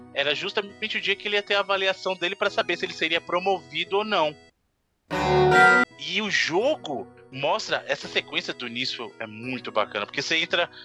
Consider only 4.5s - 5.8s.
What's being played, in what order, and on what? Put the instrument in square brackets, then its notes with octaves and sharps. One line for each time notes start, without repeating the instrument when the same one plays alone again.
[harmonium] D2 [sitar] G2 F#3
[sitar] F#3 A#4 [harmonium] B3 [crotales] F6 G6 B6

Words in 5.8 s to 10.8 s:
E o jogo mostra essa sequência do início é muito bacana, porque você entra